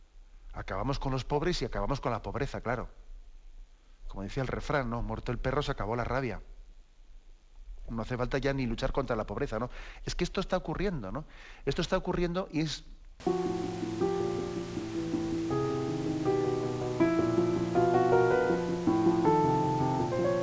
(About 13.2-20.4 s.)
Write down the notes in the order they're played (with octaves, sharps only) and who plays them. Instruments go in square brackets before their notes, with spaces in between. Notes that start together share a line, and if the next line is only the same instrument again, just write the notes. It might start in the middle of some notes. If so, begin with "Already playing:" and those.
[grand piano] F3 F#4
A2
A2
A2
F3 G4
A#2
A#2
F3
A2
E3
A2
A2
C3 G#4
C3
D#3
D#3
B2 G4
B2
B2
B2
F3 E4
A#2
F3
F3
B2 F4
B2 F#4
B2 A#4
B2 B4
F3
F3
A2
F3
D#3 A4
C3
C3
C3
A#2
C5
F3
C#5